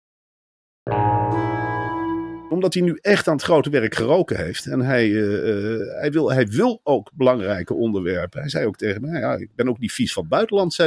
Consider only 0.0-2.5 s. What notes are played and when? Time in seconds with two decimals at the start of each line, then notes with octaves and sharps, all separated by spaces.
0.87 A#1 G#2
1.31 E4